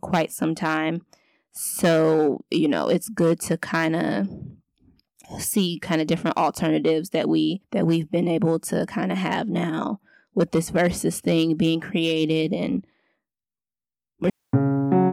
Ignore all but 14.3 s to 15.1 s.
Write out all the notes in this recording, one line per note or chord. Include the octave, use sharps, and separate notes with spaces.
C#3
F#3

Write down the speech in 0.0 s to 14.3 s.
quite some time. So, you know, it's good to kind of see kind of different alternatives that we that we've been able to kind of have now with this Verzuz thing being created and we're